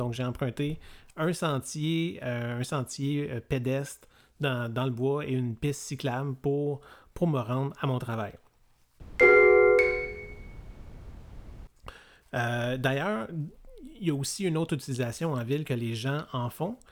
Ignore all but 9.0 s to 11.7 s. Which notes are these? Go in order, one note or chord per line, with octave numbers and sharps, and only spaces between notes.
F#4 G#4 B4 C7
C#7